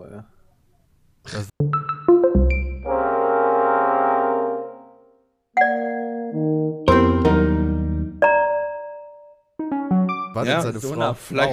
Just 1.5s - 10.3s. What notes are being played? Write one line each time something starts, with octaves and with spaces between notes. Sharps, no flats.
D3
E6
E6
F4
C5
C2
D7
C3 A#3 C4 C#4 G#4 A#4
A#3 D5 F#5
D#3
F2 B3 C4 E4 G4 A#4 C5
D#2 F#3 G3 D#4 A#4
D5 A#5
D#4
C#4
F#3
D6